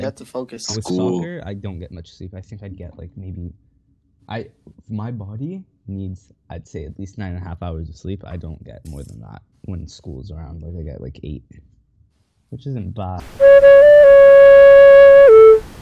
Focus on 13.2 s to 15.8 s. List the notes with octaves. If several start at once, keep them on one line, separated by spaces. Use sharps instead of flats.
C#5
C#5
D5
C#5
A4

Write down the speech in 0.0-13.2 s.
You have to focus. With School. soccer, I don't get much sleep. I think I'd get like maybe, I my body needs I'd say at least nine and a half hours of sleep. I don't get more than that when school's around. Like I get like eight. Which isn't bad.